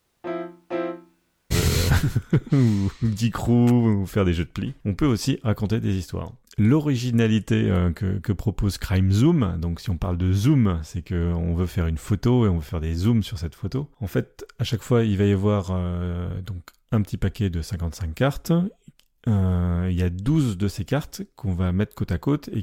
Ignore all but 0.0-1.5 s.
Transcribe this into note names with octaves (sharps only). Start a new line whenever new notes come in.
F3 C4 E4
F3 C4 E4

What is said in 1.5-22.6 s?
de ou Dick Roux, ou faire des jeux de plis. On peut aussi raconter des histoires. L'originalité euh, que, que propose Crime Zoom, donc si on parle de zoom, c'est que on veut faire une photo et on veut faire des zooms sur cette photo. En fait, à chaque fois, il va y avoir euh, donc un petit paquet de 55 cartes euh, il y a 12 de ces cartes qu'on va mettre côte à côte et